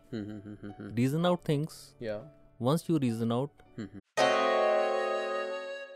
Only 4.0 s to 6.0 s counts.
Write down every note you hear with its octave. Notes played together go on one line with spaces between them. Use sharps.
A3 C4 F#4 C#5 D#5